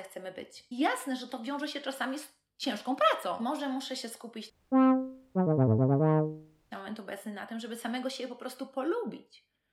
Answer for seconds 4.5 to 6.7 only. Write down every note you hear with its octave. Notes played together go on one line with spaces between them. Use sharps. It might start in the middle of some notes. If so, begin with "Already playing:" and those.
C4
F#3
D#3
C3
A2
C3
C#3
D#3